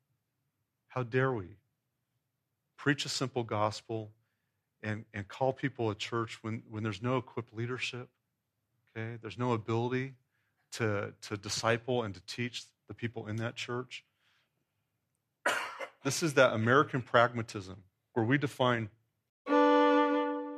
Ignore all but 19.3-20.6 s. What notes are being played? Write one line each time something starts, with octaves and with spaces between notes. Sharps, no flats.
D4 B4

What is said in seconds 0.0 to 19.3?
How dare we? Preach a simple gospel and, and call people a church when, when there's no equipped leadership, okay? There's no ability to, to disciple and to teach the people in that church. This is that American pragmatism where we define